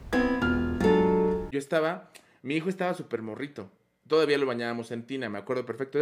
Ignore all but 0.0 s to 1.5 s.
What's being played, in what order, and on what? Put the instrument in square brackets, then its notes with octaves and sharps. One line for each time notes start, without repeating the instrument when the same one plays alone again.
[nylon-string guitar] B3 C4 E4 [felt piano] G#6
[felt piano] E1 F6 [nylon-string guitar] F4
[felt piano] F#3 G#3 D4 [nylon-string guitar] F4 A4